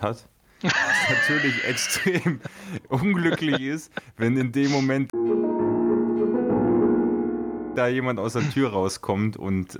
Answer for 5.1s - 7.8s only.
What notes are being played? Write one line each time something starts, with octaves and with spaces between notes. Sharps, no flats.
A#2
G#3
D#4
A#1
A#2
G#3
A#2
G#3
B3
B1
A#2
G#3